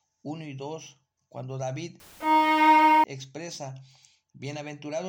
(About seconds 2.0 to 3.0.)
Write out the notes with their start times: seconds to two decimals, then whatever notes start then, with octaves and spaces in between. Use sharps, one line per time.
2.22 D#4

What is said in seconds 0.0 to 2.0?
1 y 2, cuando David